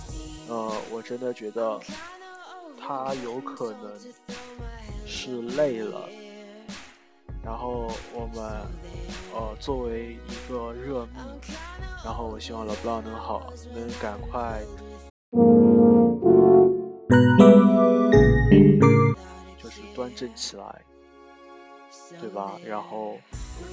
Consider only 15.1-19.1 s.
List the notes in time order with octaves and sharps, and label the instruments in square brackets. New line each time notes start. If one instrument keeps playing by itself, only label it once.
[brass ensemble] F2 G#2 D3 F3 A#3
F#1 A3 F4 F#4
[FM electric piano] G#2 B2 B4 A#5 F#6
G3 G#3 B3 B4 E5 D6
A1 A#2 C#3 G#4 A#6
D3 G3 G#3
A2 C#3 A#4 D6 C7